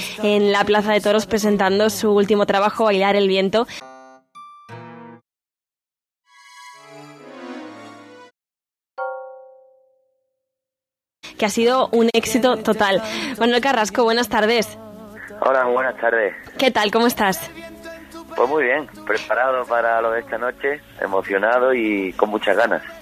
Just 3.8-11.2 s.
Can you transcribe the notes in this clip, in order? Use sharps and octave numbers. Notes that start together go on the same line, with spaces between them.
C3
D6
A#2 E3
B5 C#6 G#6 C7
D3 G#4 E5 D7
B3 C4 D#4 F4 B4 C#5
A2 D4 F5 C#6 A#6
B4
C5 C#5 G5 A#5 C#6 F6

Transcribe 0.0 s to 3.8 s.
en la Plaza de Toros presentando su último trabajo, Bailar el Viento,